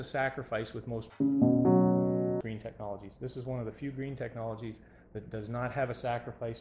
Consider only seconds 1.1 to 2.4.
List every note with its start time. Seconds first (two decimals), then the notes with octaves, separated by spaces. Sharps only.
1.20 C#3
1.41 B2
1.65 F#3